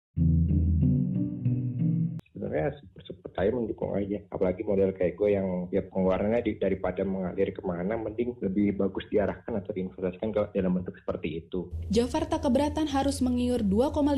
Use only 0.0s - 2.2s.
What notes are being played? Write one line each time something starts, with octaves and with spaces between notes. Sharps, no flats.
E2 C#3 E3 B3
E2 D3 G3
C#3 F#3 B3
B2 F#3 B3 D4
B2 A#3 D4
C#3 E3 A#3 D4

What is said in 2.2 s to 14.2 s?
sebenarnya super aja mendukung aja apalagi model kayak gue yang ya pengeluarannya di, daripada mengalir ke mana mending lebih bagus diarahkan atau diinvestasikan ke dalam bentuk seperti itu Jafar tak keberatan harus mengiur 2,5